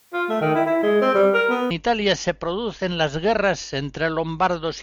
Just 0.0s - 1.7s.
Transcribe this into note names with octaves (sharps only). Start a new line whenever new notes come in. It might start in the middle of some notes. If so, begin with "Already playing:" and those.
F4
A3
D#3
E4
E4
G#3
C4
G3
A#4
B3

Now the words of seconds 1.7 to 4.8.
Italia se producen las guerras entre lombardos